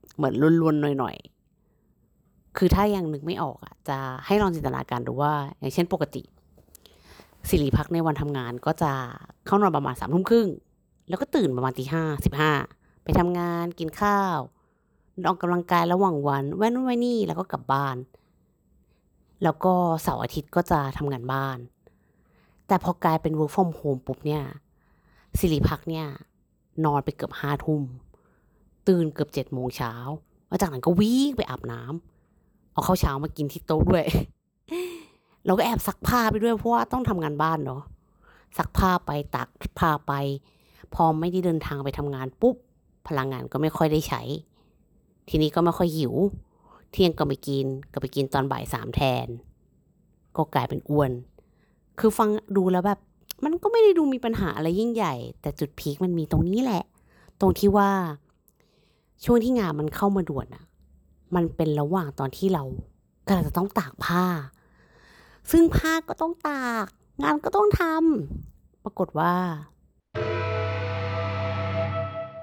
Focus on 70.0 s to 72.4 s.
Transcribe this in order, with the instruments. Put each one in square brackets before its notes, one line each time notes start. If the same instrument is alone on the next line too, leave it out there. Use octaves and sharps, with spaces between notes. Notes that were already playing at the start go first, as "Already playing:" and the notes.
[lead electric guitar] C2 B4 [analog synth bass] G2 [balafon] F4 A4 D#5 [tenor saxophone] E5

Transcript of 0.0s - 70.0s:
เหมือนลวนๆหน่อยๆ คือถ้ายังนึกไม่ออกอะจะให้ลองจินตนาการดูว่า อย่างเช่นปกติสิริพักในวันทำงานก็จะเข้านอนประมาณสามทุ่มครึ่งแล้วก็ตื่นประมาณตีห้าสิบห้าไปทำงานกินข้าวออกกำลังกายระหว่างวันแว่นไว้นี่แล้วก็กลับบ้านแล้วก็เสาร์อาทิตย์ก็จะทำงานบ้าน แต่พอกลายเป็น work from home ปุ๊บเนี่ย สิริพักเนี่ยนอนไปเกือบห้าทุ่มตื่นเกือบเจ็ดโมงเช้าแล้วจากนั้นก็วิ่งไปอาบน้ำเอาข้าวเช้ามากินที่โต๊ะด้วยเราก็แอบซักผ้าไปด้วยเพราะว่าต้องทำงานบ้านเนาะซักผ้าไปตักผ้าไปพอไม่ได้เดินทางไปทำงานปุ๊บพลังงานก็ไม่ค่อยได้ใช้ทีนี้ก็ไม่ค่อยหิวเที่ยงก็ไม่กินก็ไปกินตอนบ่ายสามแทนก็กลายเป็นอ้วนคือฟังดูแล้วแบบมันก็ไม่ได้ดูมีปัญหาอะไรยิ่งใหญ่ แต่จุดพีคมันมีตรงนี้แหละตรงที่ว่าช่วงที่งานมันเข้ามาด่วนอะมันเป็นระหว่างตอนที่เรากำลังจะต้องตากผ้าซึ่งผ้าก็ต้องตากงานก็ต้องทำปรากฏว่า